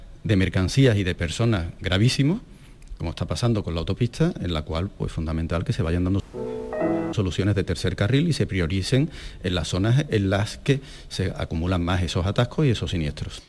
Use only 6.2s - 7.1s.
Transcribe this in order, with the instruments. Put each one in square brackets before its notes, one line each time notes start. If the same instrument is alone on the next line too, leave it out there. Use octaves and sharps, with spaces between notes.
[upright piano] B2 A3
D#5
G#2 E3 G#3 E5